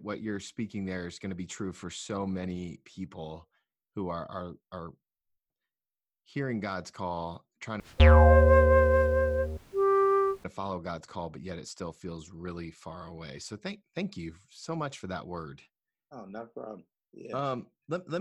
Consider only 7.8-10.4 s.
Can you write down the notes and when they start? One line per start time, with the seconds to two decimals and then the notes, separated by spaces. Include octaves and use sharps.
8.00 D#2 C5
9.74 G4